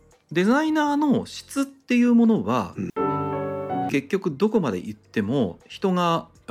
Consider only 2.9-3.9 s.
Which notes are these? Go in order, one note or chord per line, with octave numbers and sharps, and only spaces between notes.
G2 D3 G3 C#4 A4
C#5
B2 F#3 C#4 F#5